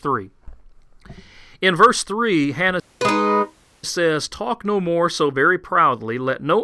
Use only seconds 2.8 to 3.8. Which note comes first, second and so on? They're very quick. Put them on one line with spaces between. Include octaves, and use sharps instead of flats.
B4 G#3 D#4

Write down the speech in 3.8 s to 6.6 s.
says, Talk no more so very proudly, let no